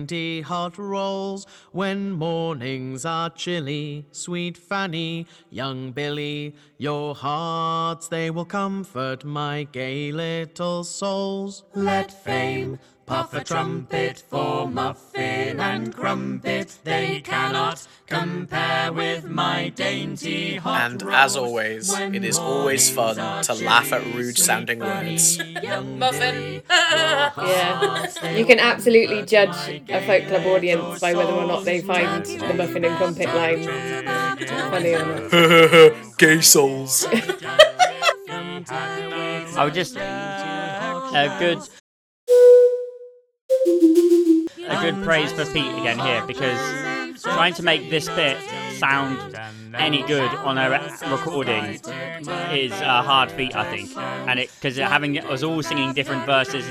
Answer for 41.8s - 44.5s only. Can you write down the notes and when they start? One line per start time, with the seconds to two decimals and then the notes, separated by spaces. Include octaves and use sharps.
42.29 B4
43.50 C5
43.66 F4
43.80 E4
43.95 F4
44.10 F4
44.26 E4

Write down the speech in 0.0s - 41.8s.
dainty hot rolls when mornings are chilly. Sweet Fanny, young Billy, your hearts they will comfort my gay little souls. Let fame puff a trumpet for muffin and crumpet. They cannot compare with my dainty hot And rolls. as always, when it is always fun to laugh at rude sounding words. Muffin. Yeah. You can absolutely judge a folk club audience by whether or not they find the muffin and crumpet line funny or not. Gay souls. I would just uh, a good